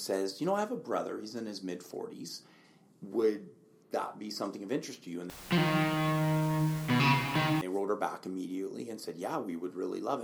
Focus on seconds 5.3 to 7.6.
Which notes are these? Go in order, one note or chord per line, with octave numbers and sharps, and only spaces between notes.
F3
D#3
B2
C#3
D#3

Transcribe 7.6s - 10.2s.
they wrote her back immediately and said yeah we would really love